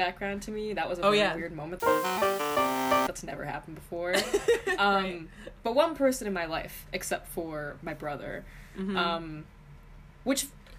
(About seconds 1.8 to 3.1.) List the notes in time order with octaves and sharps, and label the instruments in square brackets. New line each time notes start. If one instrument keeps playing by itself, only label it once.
[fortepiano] A#4
[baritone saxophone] D#3 [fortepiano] C5
[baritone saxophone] F#3
A3
[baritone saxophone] G3 [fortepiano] D5
[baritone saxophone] D3
[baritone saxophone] C3 [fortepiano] D5
[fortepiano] D5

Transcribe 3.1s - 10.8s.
That's never happened before. um, Right. But one person in my life, except for my brother, Mm-hmm. um, which